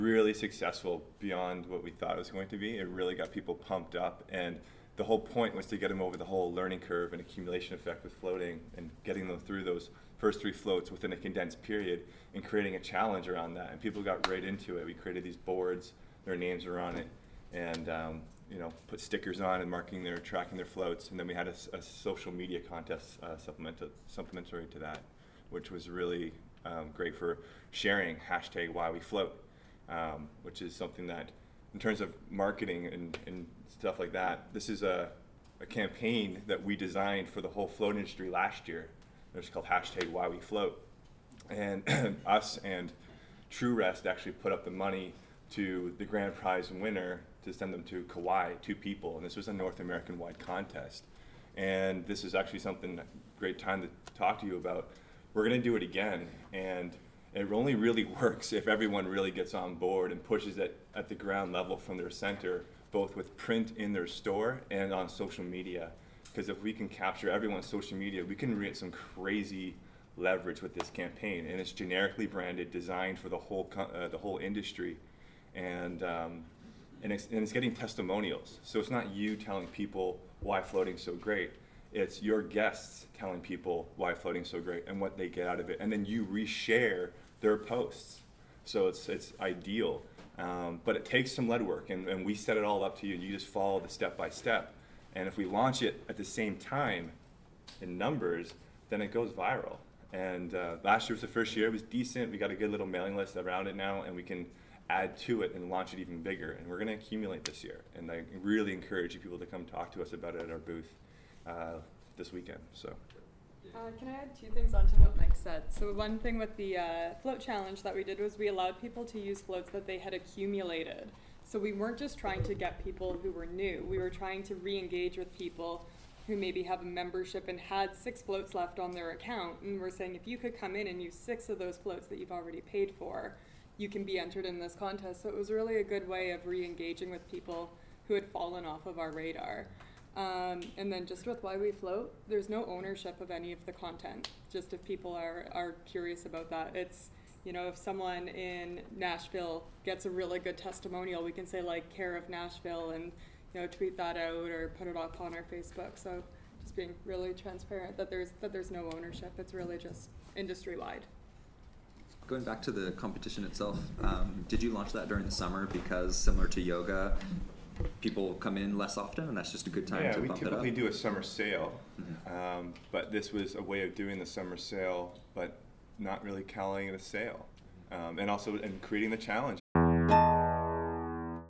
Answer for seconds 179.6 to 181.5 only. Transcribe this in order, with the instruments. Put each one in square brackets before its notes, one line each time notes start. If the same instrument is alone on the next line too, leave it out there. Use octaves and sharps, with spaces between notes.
[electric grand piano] E2
[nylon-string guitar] G#4 D#5 A5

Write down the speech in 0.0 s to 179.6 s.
really successful beyond what we thought it was going to be. It really got people pumped up, and the whole point was to get them over the whole learning curve and accumulation effect with floating, and getting them through those first three floats within a condensed period, and creating a challenge around that. And people got right into it. We created these boards, their names were on it, and um, you know, put stickers on and marking their tracking their floats, and then we had a social media contest uh, supplementary to that, which was really um, great for sharing hashtag why we float, um, which is something that, in terms of marketing and, and stuff like that, this is a, a campaign that we designed for the whole float industry last year. It was called hashtag why we float, and us and TrueREST actually put up the money to the grand prize winner to send them to Kauai, two people, and this was a North American wide contest. And this is actually something great time to talk to you about. We're going to do it again, and it only really works if everyone really gets on board and pushes it at the ground level from their center, both with print in their store and on social media. Because if we can capture everyone's social media, we can get some crazy leverage with this campaign, and it's generically branded, designed for the whole uh, the whole industry, and um, and it's, and it's getting testimonials. So it's not you telling people why floating's so great. It's your guests telling people why floating's so great and what they get out of it, and then you reshare their posts. So it's it's ideal, um, but it takes some lead work, and, and we set it all up to you. And you just follow the step by step, and if we launch it at the same time, in numbers, then it goes viral. And uh, last year was the first year; it was decent. We got a good little mailing list around it now, and we can add to it and launch it even bigger. And we're going to accumulate this year. And I really encourage you people to come talk to us about it at our booth uh, this weekend. So. Uh, can I add two things onto what Mike said? So one thing with the uh, float challenge that we did was we allowed people to use floats that they had accumulated. So we weren't just trying to get people who were new. We were trying to re-engage with people who maybe have a membership and had six floats left on their account. And we're saying if you could come in and use six of those floats that you've already paid for, you can be entered in this contest. So it was really a good way of re-engaging with people who had fallen off of our radar. Um, and then just with why we float, there's no ownership of any of the content. Just if people are, are curious about that, it's you know if someone in Nashville gets a really good testimonial, we can say like care of Nashville and you know tweet that out or put it up on our Facebook. So just being really transparent that there's that there's no ownership. It's really just industry wide. Going back to the competition itself, um, did you launch that during the summer because similar to yoga, people come in less often, and that's just a good time yeah, to we bump it up. typically do a summer sale, Mhm. um, but this was a way of doing the summer sale, but not really calling it a sale, um, and also and creating the challenge